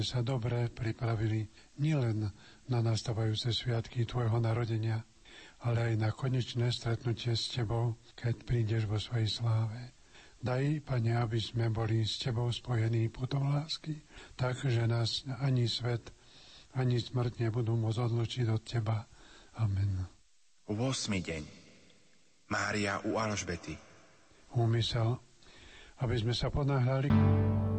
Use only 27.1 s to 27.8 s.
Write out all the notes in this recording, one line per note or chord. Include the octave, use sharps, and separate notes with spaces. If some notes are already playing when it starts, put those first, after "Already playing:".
Already playing: A1 G2 D3 A3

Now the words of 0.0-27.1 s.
sa dobre pripravili nielen na nastávajúce sviatky Tvojho narodenia, ale aj na konečné stretnutie s Tebou, keď prídeš vo svojej sláve. Daj, Pane, aby sme boli s Tebou spojení putom lásky, tak, že nás ani svet, ani smrť nebudú môcť odlučiť od Teba. Amen. 8. deň Mária u Alžbety Úmysel, aby sme sa ponáhľali